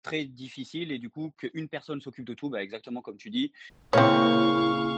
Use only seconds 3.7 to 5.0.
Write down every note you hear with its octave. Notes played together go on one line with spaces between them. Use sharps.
A#2 C#3 A#3 C4 E4 C#5 F5 C#6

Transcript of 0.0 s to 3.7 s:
très difficile et du coup qu'une personne s'occupe de tout, bah, exactement comme tu dis,